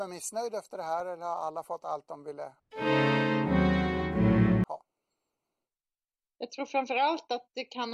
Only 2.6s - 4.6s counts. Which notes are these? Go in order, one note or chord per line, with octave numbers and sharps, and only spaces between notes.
C#3 A3 D#4 A4 C5
D#2 C#3 F#3 C4 F#4
A#1 A2 F#3 A3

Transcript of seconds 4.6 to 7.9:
ha? Jag tror framför allt att det kan